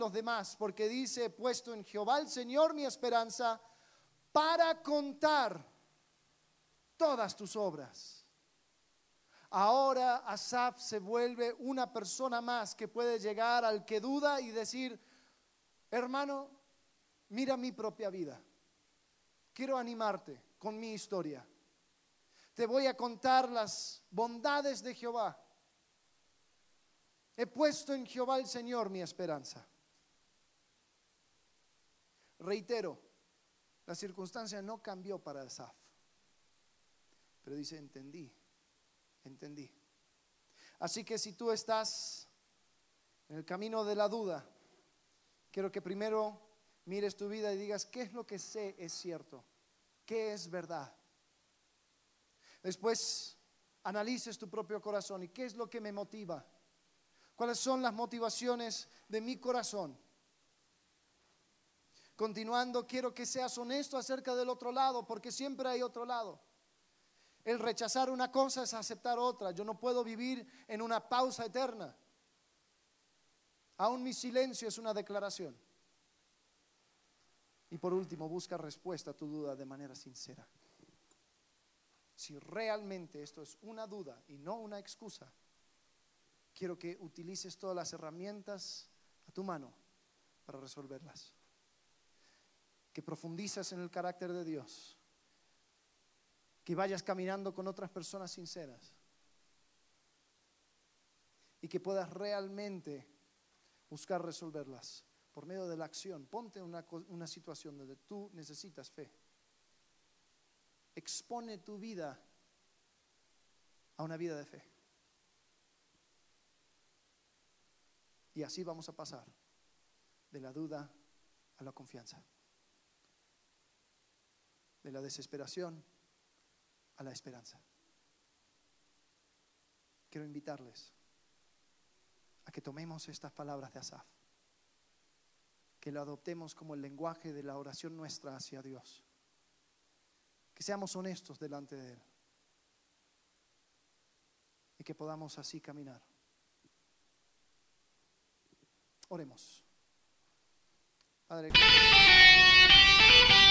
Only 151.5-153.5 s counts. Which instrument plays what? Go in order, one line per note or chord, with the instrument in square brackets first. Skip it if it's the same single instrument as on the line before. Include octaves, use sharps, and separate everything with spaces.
[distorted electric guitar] B4
A4
B4
A4
G4
F#4
G4
A4
B4
G4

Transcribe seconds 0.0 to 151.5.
los demás, porque dice, puesto en Jehová el Señor mi esperanza, para contar todas tus obras. Ahora Asaf se vuelve una persona más que puede llegar al que duda y decir, hermano, mira mi propia vida. Quiero animarte con mi historia. Te voy a contar las bondades de Jehová. He puesto en Jehová el Señor mi esperanza. Reitero, la circunstancia no cambió para Asaf, pero dice, entendí, entendí. Así que si tú estás en el camino de la duda, quiero que primero mires tu vida y digas, ¿qué es lo que sé es cierto? ¿Qué es verdad? Después analices tu propio corazón y qué es lo que me motiva. ¿Cuáles son las motivaciones de mi corazón? Continuando, quiero que seas honesto acerca del otro lado, porque siempre hay otro lado. El rechazar una cosa es aceptar otra. Yo no puedo vivir en una pausa eterna. Aún mi silencio es una declaración. Y por último, busca respuesta a tu duda de manera sincera. Si realmente esto es una duda y no una excusa, quiero que utilices todas las herramientas a tu mano para resolverlas. Que profundizas en el carácter de Dios. Que vayas caminando con otras personas sinceras. Y que puedas realmente buscar resolverlas por medio de la acción. Ponte en una, una situación donde tú necesitas fe. Expone tu vida a una vida de fe. Y así vamos a pasar de la duda a la confianza, de la desesperación a la esperanza. Quiero invitarles a que tomemos estas palabras de Asaf, que lo adoptemos como el lenguaje de la oración nuestra hacia Dios, que seamos honestos delante de Él y que podamos así caminar. Oremos. Padre,